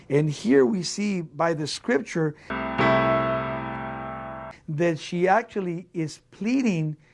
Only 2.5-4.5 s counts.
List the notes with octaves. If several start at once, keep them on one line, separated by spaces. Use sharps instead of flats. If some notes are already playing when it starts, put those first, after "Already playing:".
Already playing: C2 C3 A3 E4
C2 C3 A3 E4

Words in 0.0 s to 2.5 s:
And here we see by the scripture